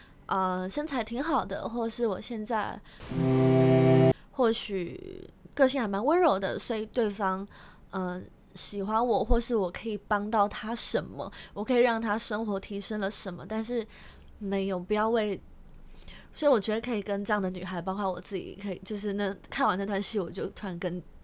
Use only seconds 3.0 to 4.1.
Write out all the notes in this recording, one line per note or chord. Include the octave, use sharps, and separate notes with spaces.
C3 E3